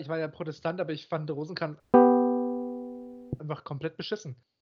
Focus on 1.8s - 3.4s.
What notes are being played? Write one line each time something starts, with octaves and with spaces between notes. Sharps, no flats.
B3 G4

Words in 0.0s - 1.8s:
ich war ja Protestant, aber ich fand Rosenkranz